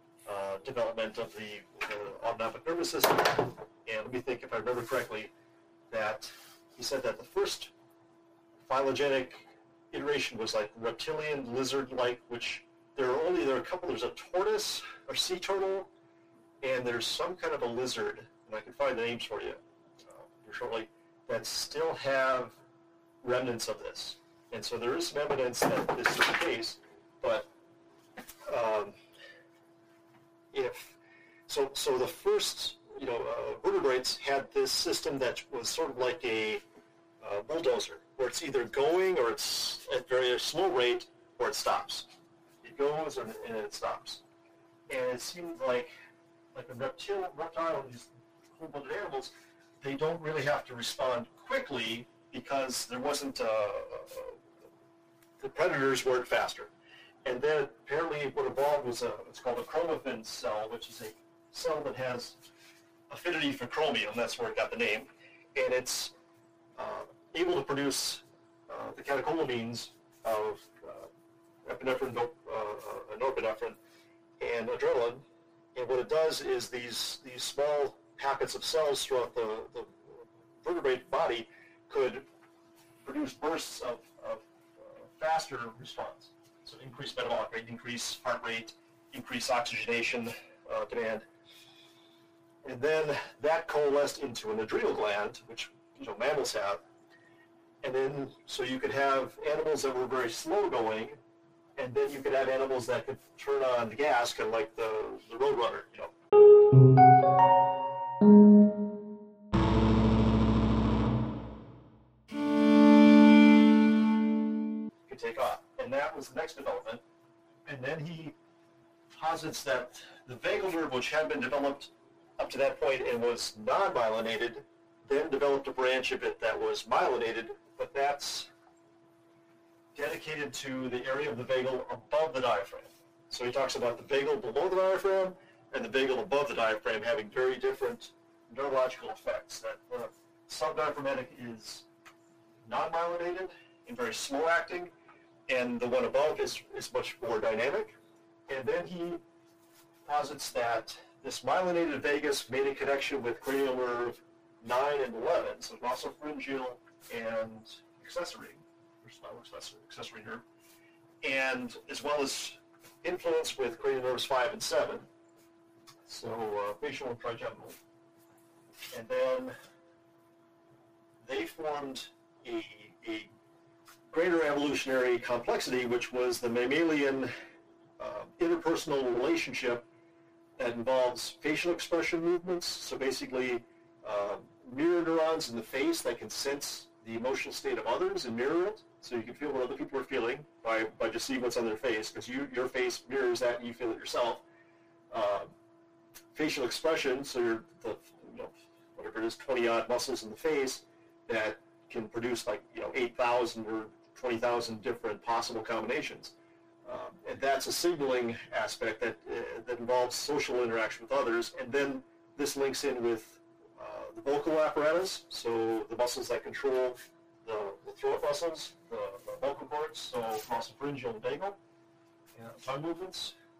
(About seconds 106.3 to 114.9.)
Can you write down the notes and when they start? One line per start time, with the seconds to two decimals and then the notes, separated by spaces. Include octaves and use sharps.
106.33 G#4
106.72 C3
106.97 F#5
107.23 C#5
107.39 A#5
108.21 G#3
109.53 B1 A2
112.34 A3 D4